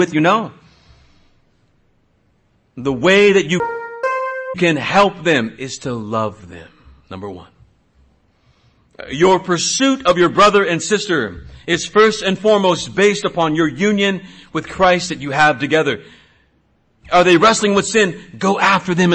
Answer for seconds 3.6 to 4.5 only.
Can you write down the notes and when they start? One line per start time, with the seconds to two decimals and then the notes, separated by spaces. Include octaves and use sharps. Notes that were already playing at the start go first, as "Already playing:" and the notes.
Already playing: A#4
4.03 C5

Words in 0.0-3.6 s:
with you. No. The way that you